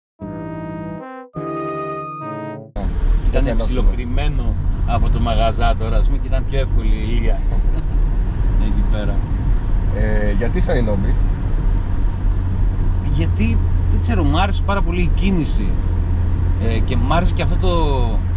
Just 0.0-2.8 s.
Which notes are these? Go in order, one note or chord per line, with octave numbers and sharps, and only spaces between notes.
A1 G2 E3 G3 D#4
C4 B4
D#2 D3 E3 E4 G4 D#5 D#6
A2 C#3 D#4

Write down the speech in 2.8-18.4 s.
Ήταν Δεν φαινόταν. ψιλοκρυμμένο από το μαγαζά τώρα, ας πούμε, και ήταν πιο εύκολη η ηλία. Εκεί πέρα. Ε, γιατί Σαϊνόμπι. γιατί δεν ξέρω, μου άρεσε πάρα πολύ η κίνηση ε, και μου άρεσε και αυτό το